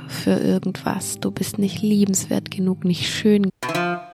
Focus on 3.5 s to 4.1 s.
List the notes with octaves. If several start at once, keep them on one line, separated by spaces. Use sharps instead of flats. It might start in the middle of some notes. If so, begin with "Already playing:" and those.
B2
E3
F3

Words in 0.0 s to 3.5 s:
für irgendwas, du bist nicht liebenswert genug, nicht schön